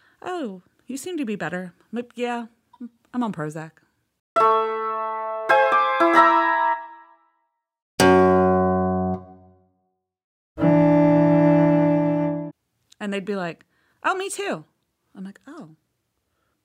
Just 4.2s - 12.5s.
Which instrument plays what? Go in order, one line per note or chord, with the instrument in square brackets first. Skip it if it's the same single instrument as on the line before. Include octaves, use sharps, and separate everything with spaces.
[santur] A3 E5
C5 E5 G#5
D6
E4
E5 A#5 B5 E6
[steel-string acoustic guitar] F#2
[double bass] E3 D4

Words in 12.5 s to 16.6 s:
And they'd be like, oh, me too. I'm like, oh.